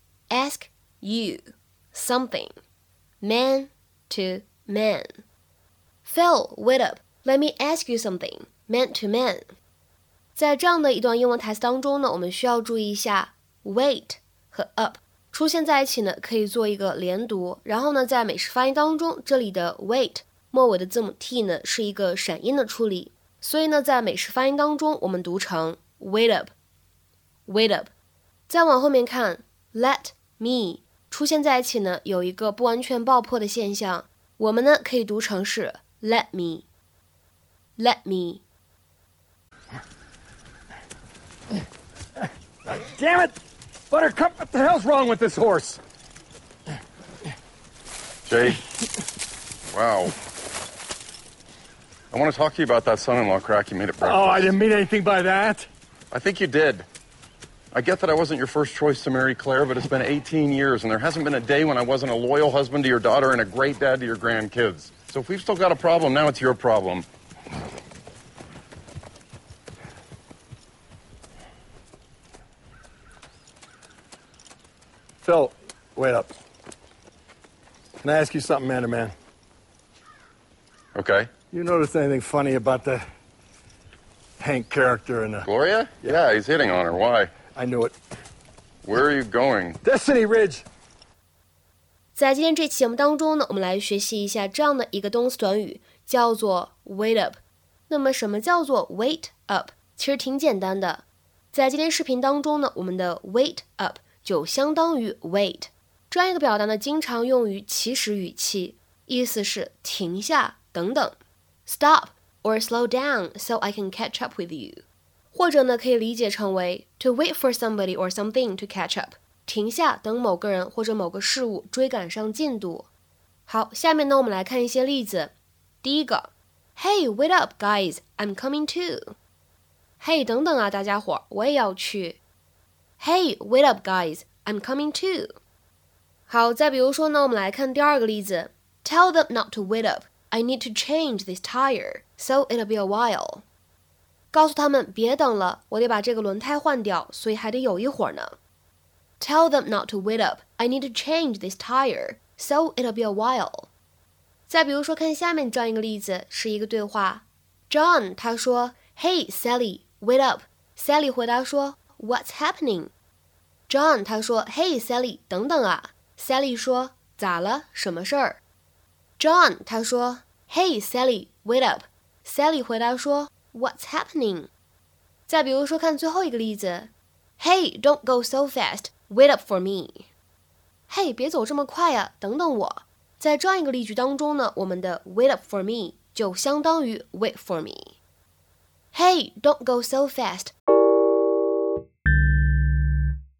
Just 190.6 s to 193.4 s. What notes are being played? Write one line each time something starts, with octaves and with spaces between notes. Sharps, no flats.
E4 G4 A#4 D5 G#5 C#6
C2 D3 G6 A6